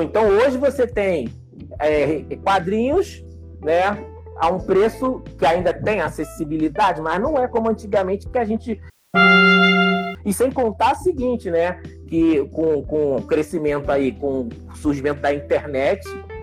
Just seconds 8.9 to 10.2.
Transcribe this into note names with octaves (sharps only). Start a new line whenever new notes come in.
F#3 G4 F5 E6